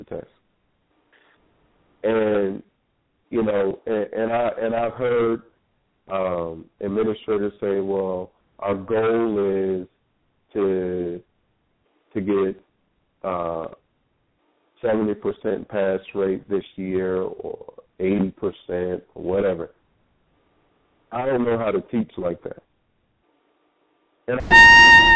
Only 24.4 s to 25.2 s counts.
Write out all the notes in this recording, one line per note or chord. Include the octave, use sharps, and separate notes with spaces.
A#5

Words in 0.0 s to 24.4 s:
test. And you know, and, and I and I've heard um, administrators say, well, our goal is to to get uh, 70% pass rate this year or 80% or whatever. I don't know how to teach like that. And